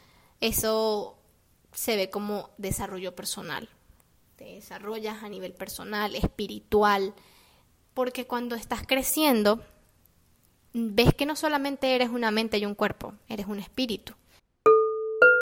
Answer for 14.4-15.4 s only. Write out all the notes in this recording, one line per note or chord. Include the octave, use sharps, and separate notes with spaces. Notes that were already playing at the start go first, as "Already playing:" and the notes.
A4
B4